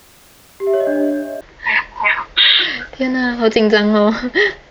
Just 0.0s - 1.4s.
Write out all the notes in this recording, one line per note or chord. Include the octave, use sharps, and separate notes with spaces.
G4
E5
C#5
D#5
D4